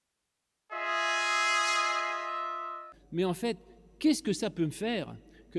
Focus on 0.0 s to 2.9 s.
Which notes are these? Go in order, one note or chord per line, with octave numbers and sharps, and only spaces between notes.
F4 G#4 D#5 E5